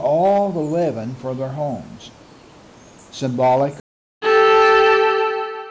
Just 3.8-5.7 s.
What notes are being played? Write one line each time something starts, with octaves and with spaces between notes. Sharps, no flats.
G4 A4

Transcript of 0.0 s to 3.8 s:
all the leaven from their homes, symbolic